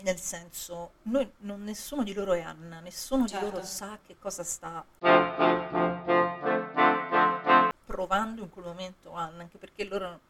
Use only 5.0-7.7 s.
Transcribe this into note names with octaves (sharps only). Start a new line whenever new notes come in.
D2 C3 F3
D2 C3 F3
D2 C3 F3
D2 C3 F3
D3 F3 A3 C4
D3 F3 A3 C4
D3 F3 A3 C4
D3 F3 A3 C4